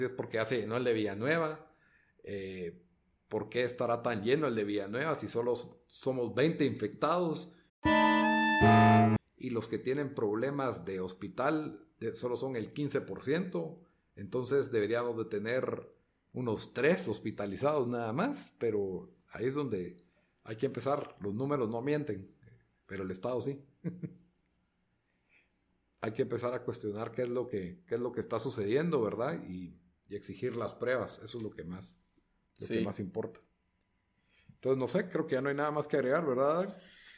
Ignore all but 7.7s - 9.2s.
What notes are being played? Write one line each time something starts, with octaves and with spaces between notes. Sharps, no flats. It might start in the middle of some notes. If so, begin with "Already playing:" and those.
A3 D4 D#4 A5 B5
A5
A2 E4 G#4 F5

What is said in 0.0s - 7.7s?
si es porque hace lleno el de Villanueva. Eh, ¿Por qué estará tan lleno el de Villanueva si solo somos 20 infectados